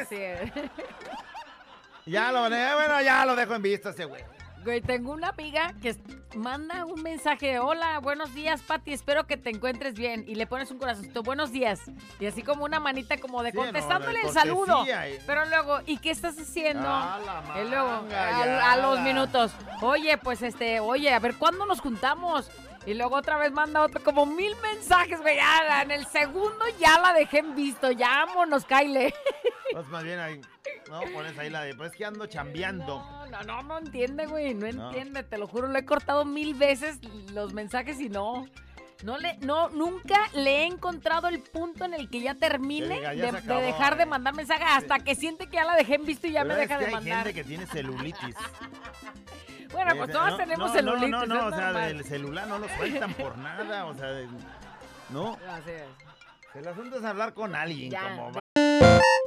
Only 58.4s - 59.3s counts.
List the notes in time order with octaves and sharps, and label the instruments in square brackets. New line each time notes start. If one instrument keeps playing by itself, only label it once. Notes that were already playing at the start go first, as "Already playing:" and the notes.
[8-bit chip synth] D4
[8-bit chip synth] E2 A2 F5 [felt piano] C5
[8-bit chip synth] A5 A#5